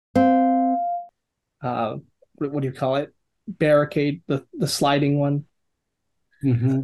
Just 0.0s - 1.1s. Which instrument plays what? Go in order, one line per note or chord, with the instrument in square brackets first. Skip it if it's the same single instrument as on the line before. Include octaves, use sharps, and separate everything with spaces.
[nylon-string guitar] C4 [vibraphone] F5